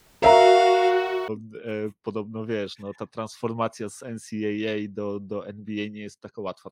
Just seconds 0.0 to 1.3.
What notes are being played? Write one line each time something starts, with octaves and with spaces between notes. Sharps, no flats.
F#4 A#4 E5 F5 A#5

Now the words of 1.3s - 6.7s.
e, podobno wiesz, no ta transformacja z NCAA do, do NBA nie jest taka łatwa.